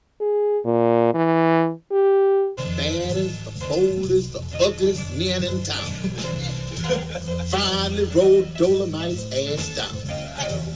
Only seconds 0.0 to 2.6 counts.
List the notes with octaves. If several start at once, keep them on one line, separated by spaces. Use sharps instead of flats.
G#4
A#2
E3
G4